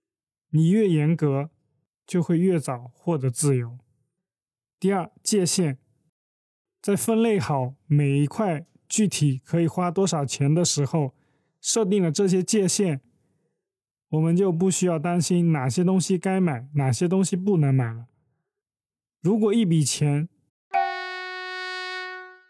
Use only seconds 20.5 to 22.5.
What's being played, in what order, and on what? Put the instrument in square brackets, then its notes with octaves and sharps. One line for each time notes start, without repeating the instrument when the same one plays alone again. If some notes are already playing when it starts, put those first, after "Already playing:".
[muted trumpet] F#4 [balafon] F5 G5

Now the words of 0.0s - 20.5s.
你越严格，就会越早获得自由。第二，界限，在分类好每一块。具体可以花多少钱的时候，设定了这些界限，我们就不需要担心哪些东西该买，哪些东西不能买了。如果一笔钱